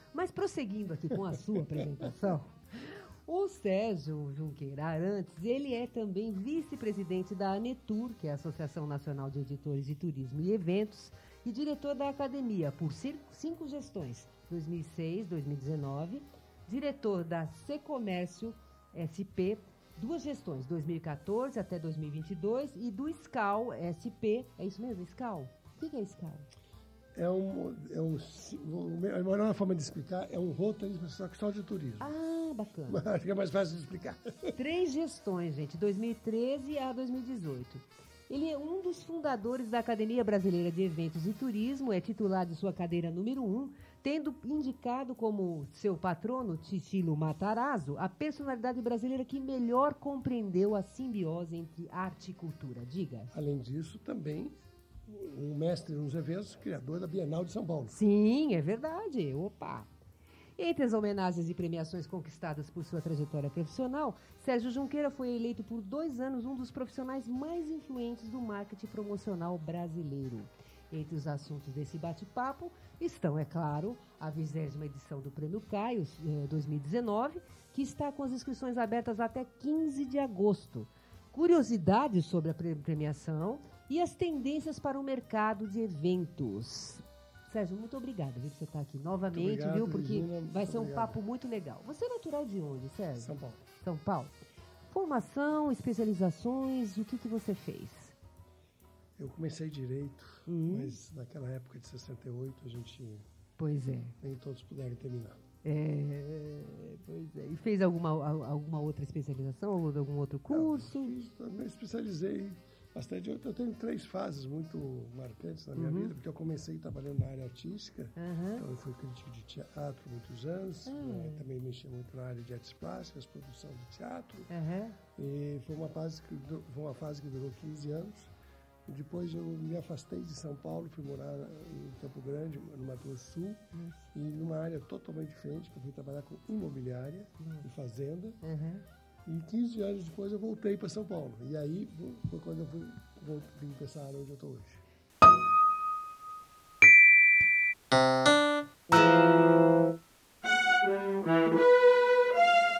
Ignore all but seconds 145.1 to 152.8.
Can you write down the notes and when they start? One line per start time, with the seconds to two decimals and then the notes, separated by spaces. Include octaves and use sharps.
145.22 D#6
146.82 B6 D7
147.92 C3
148.26 D4
148.92 E3 F3 G#3 A#5 E6 F#6
150.46 F#5
150.86 G3
151.26 E3
151.57 B4
152.37 F5